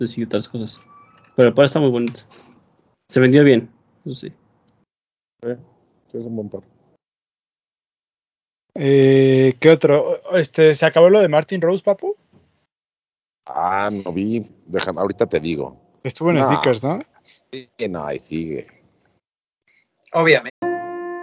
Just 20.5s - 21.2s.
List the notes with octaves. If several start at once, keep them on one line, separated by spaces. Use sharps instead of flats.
F4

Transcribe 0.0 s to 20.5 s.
decidió otras cosas. Pero el par está muy bonito. Se vendió bien, eso sí. Sí, sí, es un buen par. Eh, ¿Qué otro? Este, ¿Se acabó lo de Martin Rose, papu? Ah, no vi. Déjame, ahorita te digo. Estuvo en No. sneakers, ¿no? Sí, no, ahí sigue. Obviamente,